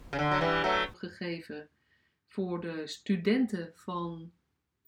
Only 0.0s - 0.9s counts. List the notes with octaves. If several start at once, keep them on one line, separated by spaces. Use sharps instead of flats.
C#3
D3
F#3
E3 G3
F#3 A3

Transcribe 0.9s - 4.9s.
gegeven voor de studenten van,